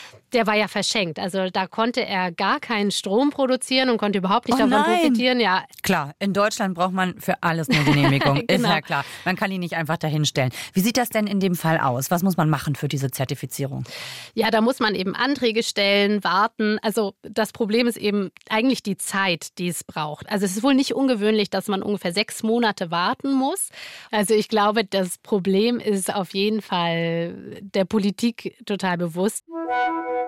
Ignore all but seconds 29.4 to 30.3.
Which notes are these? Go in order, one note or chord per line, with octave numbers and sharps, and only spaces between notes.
E4
B4 F#5
E4
B4 F#5